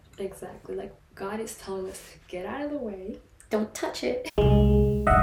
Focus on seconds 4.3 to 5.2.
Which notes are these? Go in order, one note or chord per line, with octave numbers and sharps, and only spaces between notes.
C2 A#2 G#3
B1 G2 D#5 E5 F#5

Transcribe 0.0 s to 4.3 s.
exactly like God is telling us to get out of the way. Don't touch it.